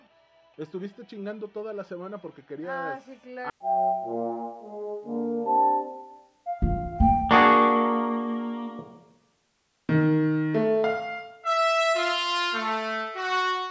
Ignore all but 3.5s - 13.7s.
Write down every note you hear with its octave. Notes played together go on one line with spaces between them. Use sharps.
F#3 E5 G5
A#2
G#3 G#4
D3 A#3
C4 D4 G4 A5
F5
F4
A#3 G5
A#3 D4 F#4 G#4
D#3
A3
F5
E5
F4
A3
F#4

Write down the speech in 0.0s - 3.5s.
Estuviste chingando toda la semana porque querías Ah, sí, claro.